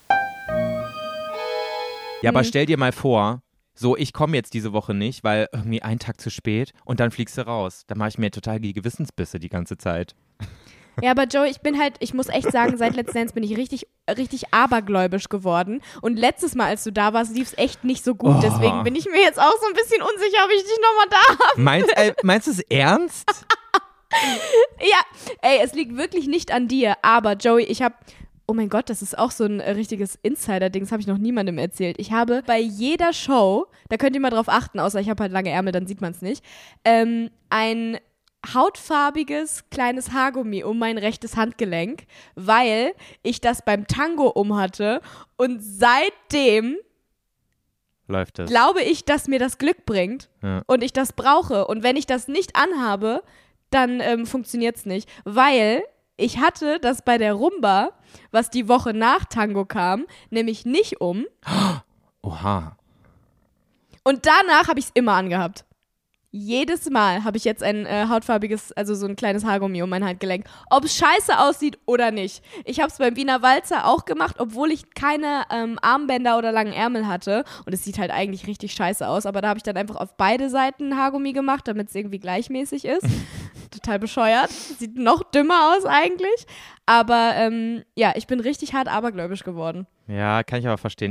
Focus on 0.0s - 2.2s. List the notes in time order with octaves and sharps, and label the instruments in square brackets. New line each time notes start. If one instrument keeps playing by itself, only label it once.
[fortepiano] G5
[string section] A#1 C#6 [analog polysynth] D#5
[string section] D#6 G6
A4 B4 G#5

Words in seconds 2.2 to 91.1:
Ja, aber stell dir mal vor, so, ich komme jetzt diese Woche nicht, weil irgendwie ein Tag zu spät und dann fliegst du raus. Da mache ich mir total die Gewissensbisse die ganze Zeit. Ja, aber Joey, ich bin halt, ich muss echt sagen, seit Let's Dance bin ich richtig, richtig abergläubisch geworden. Und letztes Mal, als du da warst, lief es echt nicht so gut. Oh. Deswegen bin ich mir jetzt auch so ein bisschen unsicher, ob ich dich nochmal da habe. Meinst, äh, meinst du es ernst? Ja, ey, es liegt wirklich nicht an dir. Aber Joey, ich habe Oh mein Gott, das ist auch so ein richtiges Insider-Ding, das habe ich noch niemandem erzählt. Ich habe bei jeder Show, da könnt ihr mal drauf achten, außer ich habe halt lange Ärmel, dann sieht man es nicht, ähm, ein hautfarbiges kleines Haargummi um mein rechtes Handgelenk, weil ich das beim Tango umhatte und seitdem Läuft es. glaube ich, dass mir das Glück bringt Ja. und ich das brauche. Und wenn ich das nicht anhabe, dann ähm, funktioniert es nicht. Weil ich hatte das bei der Rumba, was die Woche nach Tango kam, nämlich nicht um. Oha. Und danach habe ich es immer angehabt. Jedes Mal habe ich jetzt ein äh, hautfarbiges, also so ein kleines Haargummi um mein Handgelenk. Ob es scheiße aussieht oder nicht. Ich habe es beim Wiener Walzer auch gemacht, obwohl ich keine ähm, Armbänder oder langen Ärmel hatte. Und es sieht halt eigentlich richtig scheiße aus. Aber da habe ich dann einfach auf beide Seiten Haargummi gemacht, damit es irgendwie gleichmäßig ist. Total bescheuert. Sieht noch dümmer aus eigentlich. Aber ähm, ja, ich bin richtig hart abergläubisch geworden. Ja, kann ich aber verstehen.